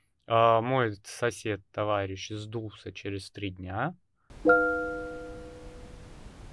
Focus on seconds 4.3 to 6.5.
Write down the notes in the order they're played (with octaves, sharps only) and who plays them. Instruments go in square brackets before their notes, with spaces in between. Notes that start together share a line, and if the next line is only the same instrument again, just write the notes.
[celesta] D#4 B4 F5 F6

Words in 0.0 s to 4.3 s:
А, мой сосед, товарищ, сдулся через три дня.